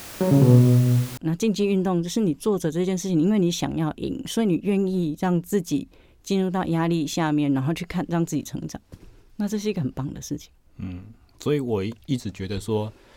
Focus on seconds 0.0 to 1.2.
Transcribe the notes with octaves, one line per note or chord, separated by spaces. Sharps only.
F#3
C#3
B2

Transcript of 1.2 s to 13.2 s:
那竞技运动就是你做着这件事情，因为你想要赢，所以你愿意让自己进入到压力下面，然后去看让自己成长。那这是一个很棒的事情。嗯，所以我一直觉得说，